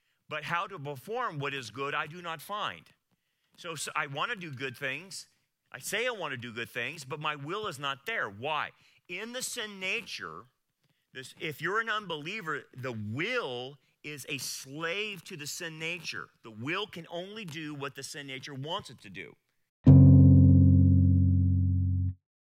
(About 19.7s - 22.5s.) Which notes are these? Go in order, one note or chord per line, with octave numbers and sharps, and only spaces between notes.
F#2 C#3 C4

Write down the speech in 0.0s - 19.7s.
but how to perform what is good I do not find. So, so I want to do good things. I say I want to do good things, but my will is not there. Why? In the sin nature, this, if you're an unbeliever, the will is a slave to the sin nature. The will can only do what the sin nature wants it to do.